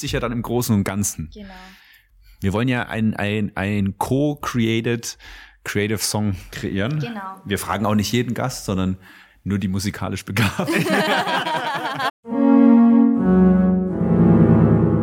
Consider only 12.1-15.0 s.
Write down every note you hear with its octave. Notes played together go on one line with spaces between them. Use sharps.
A#3 C#4
C#2 F#2 F#3
A1 D#2 A2 C#3 E3 F3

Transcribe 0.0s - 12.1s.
sich ja dann im Großen und Ganzen. Genau. Wir wollen ja ein, ein, ein co-created Creative Song kreieren. Genau. Wir fragen auch nicht jeden Gast, sondern nur die musikalisch Begabten. Bin